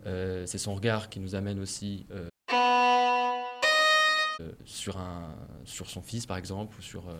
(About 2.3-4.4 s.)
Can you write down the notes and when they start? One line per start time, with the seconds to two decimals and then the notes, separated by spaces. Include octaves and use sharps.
2.48 B3
3.62 D#5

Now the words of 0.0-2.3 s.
c'est son regard qui nous amène aussi